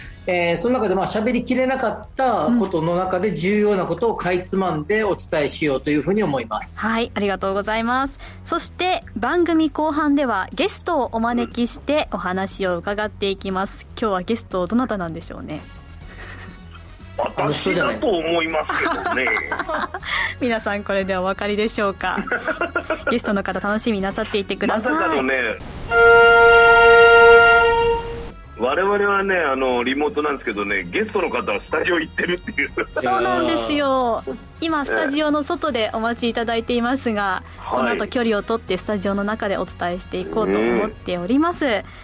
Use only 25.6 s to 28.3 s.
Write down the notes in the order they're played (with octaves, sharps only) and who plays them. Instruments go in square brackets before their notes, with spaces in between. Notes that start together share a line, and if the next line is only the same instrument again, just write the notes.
[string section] A#4 [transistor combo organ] F5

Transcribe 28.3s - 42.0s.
我々はねあのリモートなんですけどねゲストの方はスタジオ行ってるっていう。そうなんですよ。今スタジオの外でお待ちいただいていますが、はい。この後距離を取ってスタジオの中でお伝えしていこうと思っております、